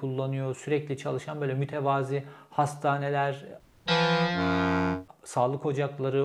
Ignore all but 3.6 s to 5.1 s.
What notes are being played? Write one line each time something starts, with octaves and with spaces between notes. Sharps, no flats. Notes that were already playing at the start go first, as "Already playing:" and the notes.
E3 F3
F#2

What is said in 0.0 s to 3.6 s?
kullanıyor, sürekli çalışan böyle mütevazi hastaneler,